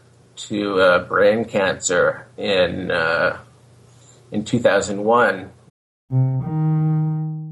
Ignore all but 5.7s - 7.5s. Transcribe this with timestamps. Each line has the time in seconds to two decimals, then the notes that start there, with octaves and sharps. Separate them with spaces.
6.11 C3
6.43 D#3